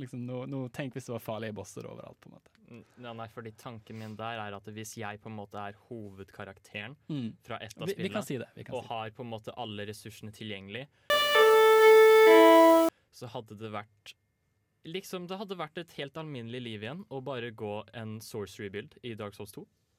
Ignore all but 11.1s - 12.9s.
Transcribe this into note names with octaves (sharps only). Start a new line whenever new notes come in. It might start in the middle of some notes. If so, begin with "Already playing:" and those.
Already playing: D5
A4
A4
E4